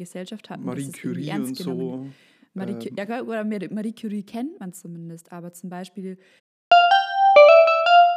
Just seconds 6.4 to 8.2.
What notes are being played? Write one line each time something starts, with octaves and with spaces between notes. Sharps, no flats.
F5
G5
D5
E5
E5
F5